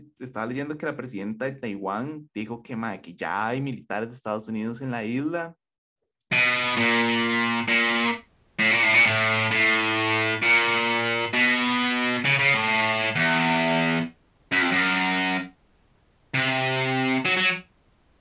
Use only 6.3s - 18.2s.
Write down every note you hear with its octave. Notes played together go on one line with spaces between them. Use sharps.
B2
A#2
A#2
A2
A#2
A2
A#2
A2
A2
A#2
B2
C#3
C#3
A2
E2
F#2
F2
F#2
C3
F#3
F#3